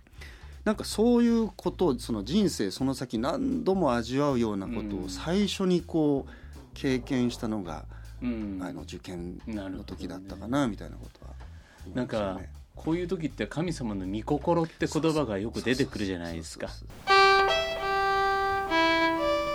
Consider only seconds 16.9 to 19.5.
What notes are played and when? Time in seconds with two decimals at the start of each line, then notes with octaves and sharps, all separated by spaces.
17.08 G4
17.50 E5
17.80 G4
18.68 E4
19.18 D5